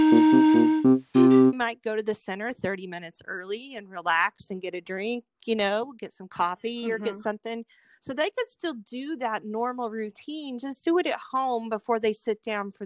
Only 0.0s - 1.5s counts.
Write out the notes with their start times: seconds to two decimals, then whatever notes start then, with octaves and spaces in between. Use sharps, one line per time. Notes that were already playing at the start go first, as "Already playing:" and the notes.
Already playing: D#4
0.12 A#2
0.32 C3
0.54 A#2
0.84 C3
1.15 C3 F4
1.30 G4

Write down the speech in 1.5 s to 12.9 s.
might go to the center 30 minutes early and relax and get a drink you know get some coffee or get Mhm. something. So they could still do that normal routine just do it at home before they sit down for